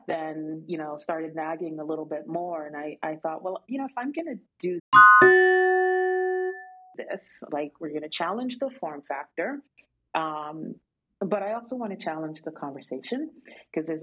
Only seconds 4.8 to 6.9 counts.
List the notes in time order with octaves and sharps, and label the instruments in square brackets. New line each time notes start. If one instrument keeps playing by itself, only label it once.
[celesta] C6 D#6 F#6
[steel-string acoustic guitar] F#4 [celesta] A6